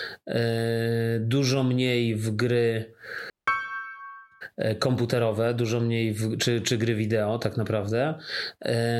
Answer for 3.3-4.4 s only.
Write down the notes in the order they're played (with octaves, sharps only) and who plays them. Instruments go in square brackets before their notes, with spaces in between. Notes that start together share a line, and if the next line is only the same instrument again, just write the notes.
[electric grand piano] C#6 E6 G6 C#7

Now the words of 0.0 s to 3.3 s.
y, dużo mniej w gry